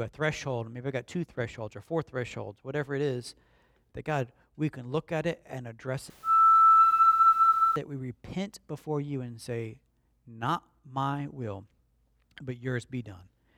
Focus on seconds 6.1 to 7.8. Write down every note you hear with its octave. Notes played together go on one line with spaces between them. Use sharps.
E6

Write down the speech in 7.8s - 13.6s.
it. We repent before you and say, not my will, but yours be done.